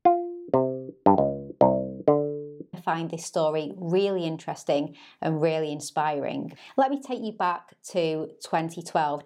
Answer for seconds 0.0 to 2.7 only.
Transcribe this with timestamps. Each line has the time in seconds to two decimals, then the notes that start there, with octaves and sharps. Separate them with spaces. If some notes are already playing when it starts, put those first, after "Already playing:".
0.05 F4
0.54 C3
1.06 G2
1.18 C#2
1.61 C2
2.08 D3